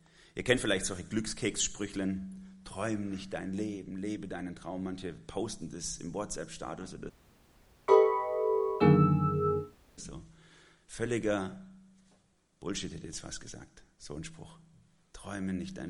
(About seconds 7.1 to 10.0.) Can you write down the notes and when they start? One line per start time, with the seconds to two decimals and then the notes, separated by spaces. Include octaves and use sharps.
7.88 G4 A4 B4 D#5 B5 C#6
8.80 F#2 D3 D#3 A#3 G#4 E6